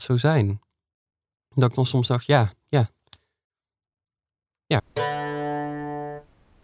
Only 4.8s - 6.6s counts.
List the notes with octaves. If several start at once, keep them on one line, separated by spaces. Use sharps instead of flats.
D3 B4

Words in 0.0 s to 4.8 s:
zo zijn? Dat ik dan soms dacht, ja, ja. Ja,